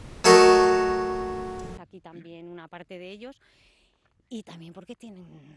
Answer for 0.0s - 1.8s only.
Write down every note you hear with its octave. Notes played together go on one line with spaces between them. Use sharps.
F#3 A3 F#4 A4 A#4 D#5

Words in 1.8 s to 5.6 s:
aquí también una parte de ellos y también porque tienen